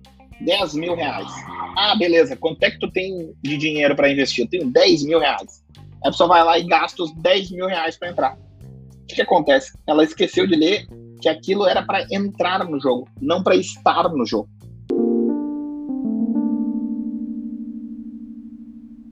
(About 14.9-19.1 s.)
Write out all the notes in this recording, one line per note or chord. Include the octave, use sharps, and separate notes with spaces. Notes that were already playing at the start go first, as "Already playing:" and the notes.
Already playing: C4 D4 F4 G4 A4 A#4
A#3
D4
C4
A3
A#3
D4